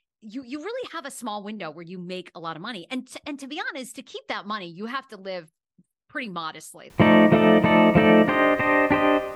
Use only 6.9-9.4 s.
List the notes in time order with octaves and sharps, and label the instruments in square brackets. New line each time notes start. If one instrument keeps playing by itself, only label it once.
[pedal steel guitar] F3 A3 D#4 A4 D5
F3 A3 D#4 A4 D5
F3 A3 D#4 A4 D5
F3 A3 D#4 A4 D5
D4 G4 C5 D#5
D4 G4 C5 D#5
D4 G4 C5 D#5